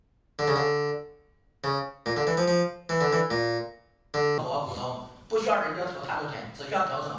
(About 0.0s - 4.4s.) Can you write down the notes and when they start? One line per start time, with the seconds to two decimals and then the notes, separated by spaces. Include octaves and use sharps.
0.39 D3
0.48 C#3
0.56 D3
1.64 C#3
2.06 A#2
2.16 D3
2.27 E3
2.37 F3
2.48 F3
2.89 E3
3.01 D3
3.13 E3
3.31 A#2
4.14 D3